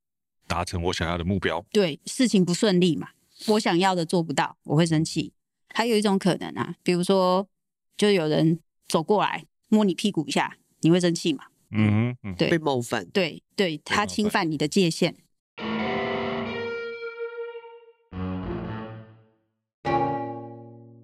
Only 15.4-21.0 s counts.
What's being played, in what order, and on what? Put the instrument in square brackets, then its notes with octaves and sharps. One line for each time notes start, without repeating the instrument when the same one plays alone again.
[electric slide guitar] A3 E4 A#4
A#3 G4 B4 C5 E5 F#5
A#4
[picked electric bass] F#2
A#1 A2 F3
A2
[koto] A#2 C#4 G5